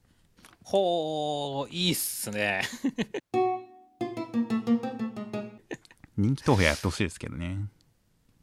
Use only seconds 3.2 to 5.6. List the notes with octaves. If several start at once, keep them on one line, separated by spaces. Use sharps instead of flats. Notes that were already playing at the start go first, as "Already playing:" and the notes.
F#4
F4
E4
A#3
A3
A#3
C4
A3
G#3
G#3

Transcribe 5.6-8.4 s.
人気投票やってほしいですけどね。